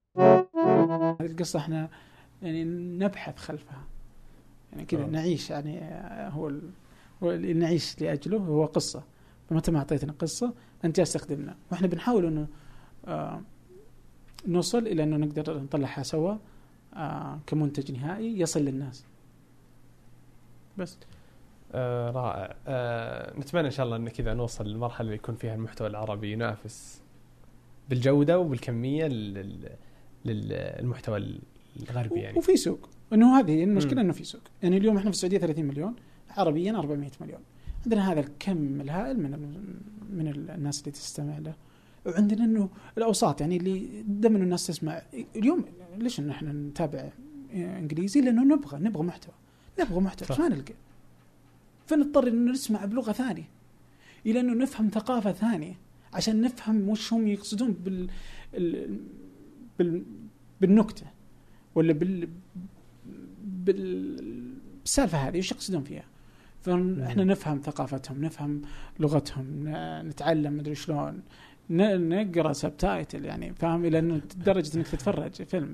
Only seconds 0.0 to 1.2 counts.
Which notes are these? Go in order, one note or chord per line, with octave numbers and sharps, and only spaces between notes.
C#3 F#3 A3 F#4
E4
C#3 F#3 A3 F#4
E3 E4
E3 E4
E3 E4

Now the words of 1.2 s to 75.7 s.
هذه القصة إحنا يعني نبحث خلفها. يعني كذا آه. نعيش يعني آه، هو ال... نعيش لأجله هو قصة. فمتى ما أعطيتنا قصة أنت جالس تخدمنا وإحنا بنحاول إنه آه نوصل إلى إنه نقدر نطلعها سوا آه كمنتج نهائي يصل للناس. بس. آه رائع. آه نتمنى إن شاء الله إن كذا نوصل للمرحله اللي يكون فيها المحتوى العربي ينافس بالجودة وبالكمية لل- للمحتوى الغربي يعني. وفي سوق. إنه هذه المشكلة إنه في سوق. يعني اليوم إحنا في السعودية 30 مليون عربيا 400 مليون. عندنا هذا الكم الهائل من من ال- الناس اللي تستمع له. وعندنا إنه الأوساط يعني اللي دائما الناس تسمع. اليوم ليش إن إحنا نتابع إنجليزي؟ لأنه نبغى نبغى محتوى. نبغى محتوى ما نلقى. فنضطر إنه نسمع بلغة ثانية. إلى إنه نفهم ثقافة ثانية. عشان نفهم وش هم يقصدون بال, ال- بال... بالنكتة. ولا بال بالسالفة هذه وش يقصدون فيها؟ فاحنا نفهم ثقافتهم نفهم لغتهم نتعلم مدري شلون نقرأ سبتايتل يعني فاهم؟ إلى انه لدرجه إنك تتفرج فيلم